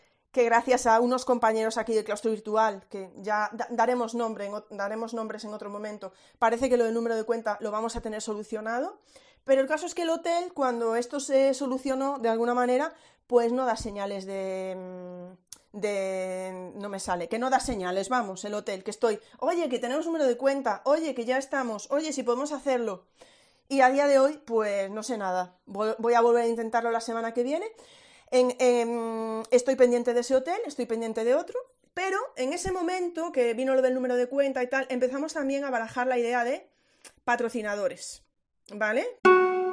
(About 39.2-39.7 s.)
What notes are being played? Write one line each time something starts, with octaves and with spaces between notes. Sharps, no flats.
F#4